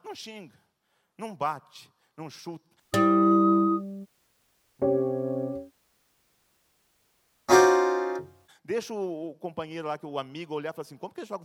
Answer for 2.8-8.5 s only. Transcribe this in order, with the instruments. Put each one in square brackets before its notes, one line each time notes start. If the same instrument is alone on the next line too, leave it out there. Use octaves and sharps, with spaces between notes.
[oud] G3 [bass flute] E4 [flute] D#6
[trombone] C3 [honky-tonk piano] C#4 G4 C#5
[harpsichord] C#4 D#4 F4 F#4 C5 D5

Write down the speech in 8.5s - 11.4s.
Deixa o companheiro lá, que o amigo, olhar e falar assim: como que eles jogam